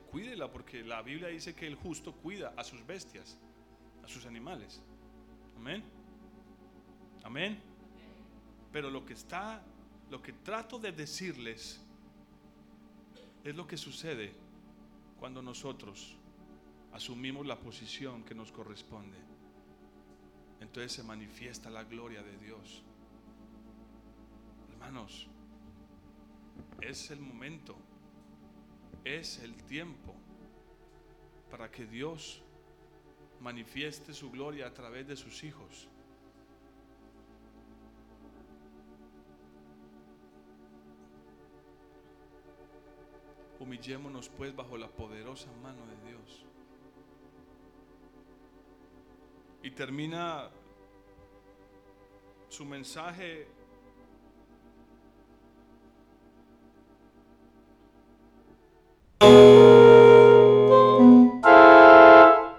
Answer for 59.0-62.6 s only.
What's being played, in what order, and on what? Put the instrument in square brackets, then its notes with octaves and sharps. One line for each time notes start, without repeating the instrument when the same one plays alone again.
[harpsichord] B2 G#3
[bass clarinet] A#4
C5
B3
[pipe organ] E4 G#4 A4 C5 E5 F5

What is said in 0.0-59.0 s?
cuídela, porque la Biblia dice que el justo cuida a sus bestias, a sus animales. Amén. Amén. Pero lo que está, lo que trato de decirles es lo que sucede cuando nosotros asumimos la posición que nos corresponde. Entonces se manifiesta la gloria de Dios. Hermanos, es el momento, es el tiempo para que Dios manifieste su gloria a través de sus hijos. Humillémonos pues bajo la poderosa mano de Dios. Y termina su mensaje